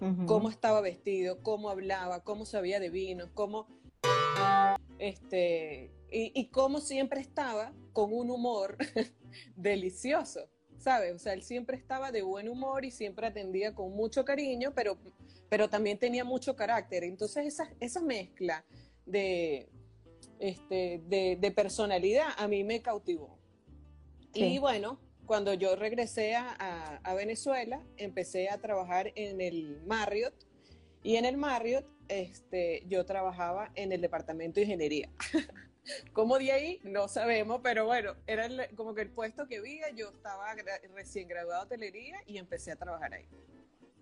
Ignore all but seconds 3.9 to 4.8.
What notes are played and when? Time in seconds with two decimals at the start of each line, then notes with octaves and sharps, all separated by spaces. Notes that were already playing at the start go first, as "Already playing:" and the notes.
4.04 D3 B4
4.36 G3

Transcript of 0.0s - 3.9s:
cómo estaba vestido, cómo hablaba, cómo sabía de vino, cómo,